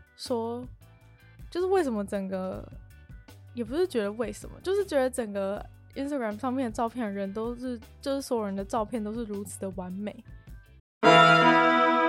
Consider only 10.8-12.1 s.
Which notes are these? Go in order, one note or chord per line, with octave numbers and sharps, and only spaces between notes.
E3 F5
B3 E4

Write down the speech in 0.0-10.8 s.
说。就是为什么整个，也不是觉得为什么，就是觉得整个 Instagram 上面的照片的人都是，就是所有人的照片都是如此的完美，